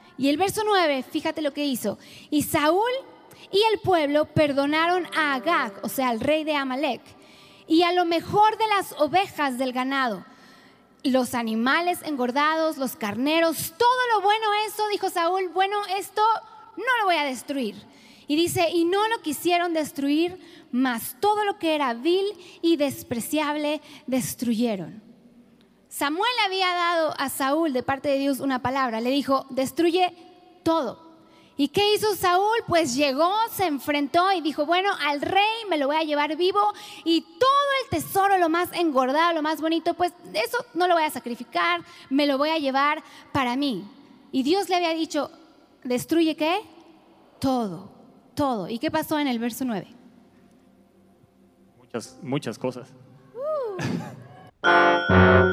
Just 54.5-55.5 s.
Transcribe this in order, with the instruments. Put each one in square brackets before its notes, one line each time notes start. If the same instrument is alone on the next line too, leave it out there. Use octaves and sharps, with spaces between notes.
[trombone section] G2 D3 F3 [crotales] F6 F#6
[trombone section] A#1 C3 [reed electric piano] F#2 [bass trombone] F#3